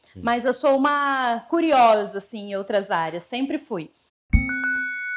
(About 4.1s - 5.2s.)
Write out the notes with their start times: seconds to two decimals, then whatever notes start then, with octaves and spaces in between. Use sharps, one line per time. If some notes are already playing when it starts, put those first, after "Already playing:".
4.33 C4 C#7
4.49 F#6
4.64 F#6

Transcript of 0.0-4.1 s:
mas eu sou uma curiosa, assim, em outras áreas, sempre fui.